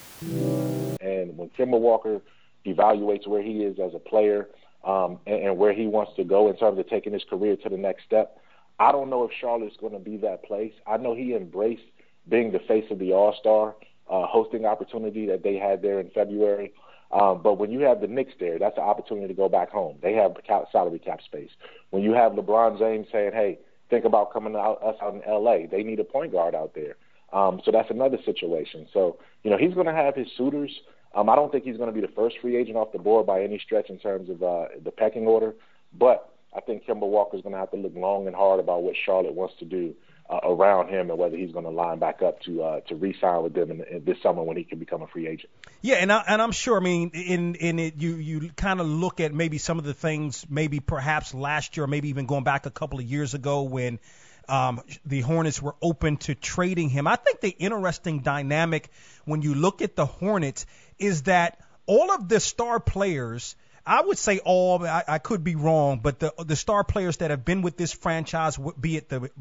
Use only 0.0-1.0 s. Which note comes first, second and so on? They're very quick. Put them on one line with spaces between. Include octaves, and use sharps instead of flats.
E3 G3 C3 D#3 C#4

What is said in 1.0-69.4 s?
And when Kemba Walker evaluates where he is as a player um, and, and where he wants to go in terms of taking his career to the next step. I don't know if Charlotte's going to be that place. I know he embraced being the face of the All Star uh, hosting opportunity that they had there in February. Um, but when you have the Knicks there, that's an opportunity to go back home. They have salary cap space. When you have LeBron James saying, "Hey, think about coming out us out in L.A.," they need a point guard out there. Um, so that's another situation. So you know he's going to have his suitors. Um, I don't think he's going to be the first free agent off the board by any stretch in terms of uh, the pecking order, but I think Kemba Walker's going to have to look long and hard about what Charlotte wants to do uh, around him and whether he's going to line back up to uh, to re-sign with them in, in this summer when he can become a free agent. Yeah, and I, and I'm sure. I mean, in in it, you you kind of look at maybe some of the things, maybe perhaps last year, maybe even going back a couple of years ago when um, the Hornets were open to trading him. I think the interesting dynamic when you look at the Hornets is that all of the star players, I would say all, I, I could be wrong, but the the star players that have been with this franchise, be it the